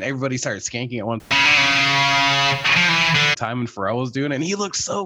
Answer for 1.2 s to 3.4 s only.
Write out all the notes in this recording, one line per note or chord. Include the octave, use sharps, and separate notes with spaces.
C#3
D3
C#3
F3
E3
D3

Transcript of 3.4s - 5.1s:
time and Pharrell was doing it and he looked so